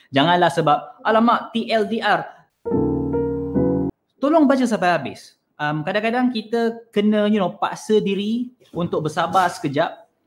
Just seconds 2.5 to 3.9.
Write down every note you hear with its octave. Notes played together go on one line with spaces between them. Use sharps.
A#4
D#2 C#3 F3 A4
A#4
E2 C#3 F#3 B4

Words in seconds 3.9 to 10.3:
Tolong baca sampai habis. Um, kadang-kadang kita kena you know paksa diri untuk bersabar sekejap,